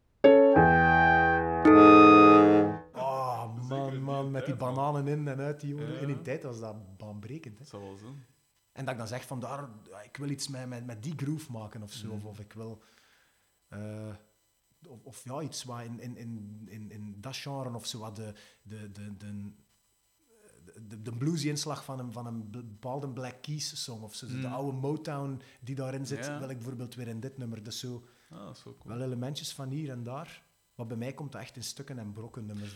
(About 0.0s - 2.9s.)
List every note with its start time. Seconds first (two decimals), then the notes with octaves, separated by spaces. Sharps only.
0.24 C#4 A4 C#5
0.56 E2 G5
1.65 G#2 D#4 A4 D#6